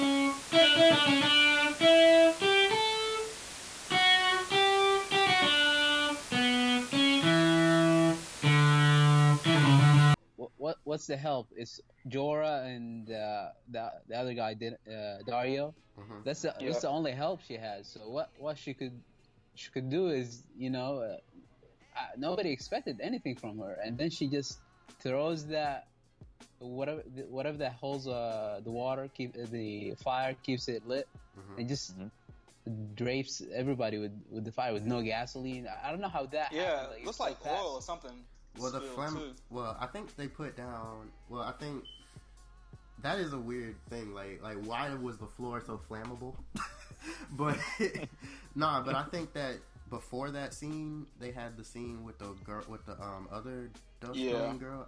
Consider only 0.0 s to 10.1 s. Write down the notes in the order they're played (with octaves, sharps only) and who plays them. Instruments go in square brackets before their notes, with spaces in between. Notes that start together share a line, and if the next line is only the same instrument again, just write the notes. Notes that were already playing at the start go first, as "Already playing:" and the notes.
Already playing: [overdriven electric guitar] C#4
E4
D4
E4
D4
C#4
D4
E4
G4
A4
F#4
G4
G4
F#4
D4
B3
C#4
E3
D3
E3
D3
C#3
D3
D3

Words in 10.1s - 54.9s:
what, what what's the help? It's Jorah and uh, the the other guy did uh, Daario. Mhm. That's the Yeah. that's the only help she has. So what what she could she could do is you know uh, uh, nobody expected anything from her, and then she just throws that whatever whatever that holds uh, the water keep the fire keeps it lit, Mhm. and just. Mhm. Drapes everybody with with the fire with no gasoline. I I don't know how that. Yeah, happened. looks like so oil or something. Well, the spilled, flam. too. Well, I think they put down. Well, I think that is a weird thing. Like, like why was the floor so flammable? but nah, but I think that before that scene, they had the scene with the girl with the um other dust Yeah. girl.